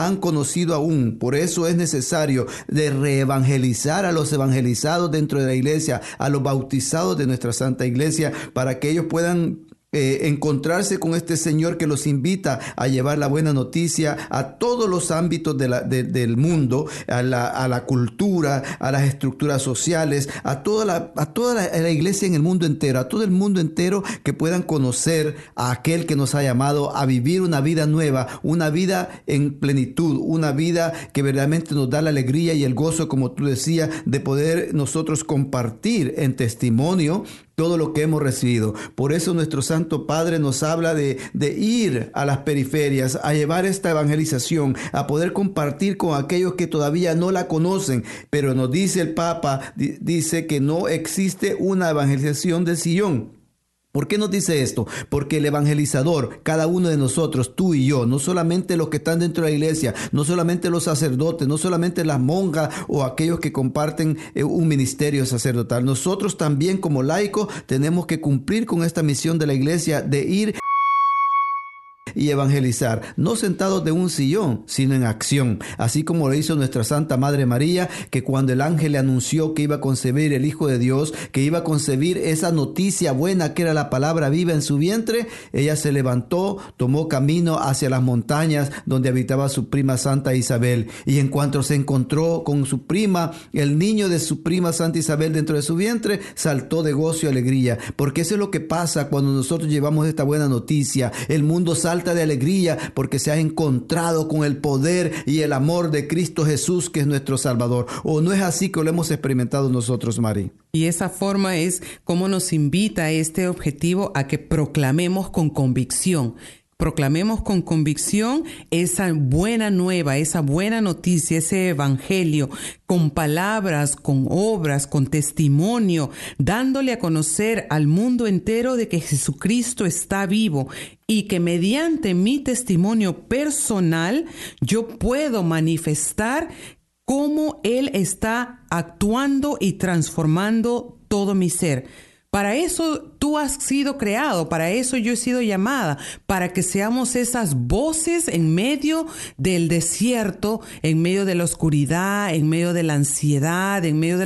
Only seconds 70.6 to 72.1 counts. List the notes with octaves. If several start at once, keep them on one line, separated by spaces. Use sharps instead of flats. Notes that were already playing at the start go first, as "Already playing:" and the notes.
Already playing: C#6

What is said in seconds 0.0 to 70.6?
han conocido aún. Por eso es necesario de reevangelizar a los evangelizados dentro de la iglesia, a los bautizados de nuestra Santa Iglesia, para que ellos puedan eh, encontrarse con este Señor que los invita a llevar la buena noticia a todos los ámbitos de la, del mundo, a la, a la, cultura, a las estructuras sociales, a toda, la, a toda la, iglesia en el mundo entero, a todo el mundo entero que puedan conocer a aquel que nos ha llamado a vivir una vida nueva, una vida en plenitud, una vida que verdaderamente nos da la alegría y el gozo, como tú decías, de poder nosotros compartir en testimonio todo lo que hemos recibido. Por eso nuestro Santo Padre nos habla de, de, ir a las periferias, a llevar esta evangelización, a poder compartir con aquellos que todavía no la conocen. Pero nos dice el Papa, dice que no existe una evangelización del sillón. ¿Por qué nos dice esto? Porque el evangelizador, cada uno de nosotros, tú y yo, no solamente los que están dentro de la iglesia, no solamente los sacerdotes, no solamente las monjas o aquellos que comparten eh, un ministerio sacerdotal, nosotros también como laicos tenemos que cumplir con esta misión de la iglesia de ir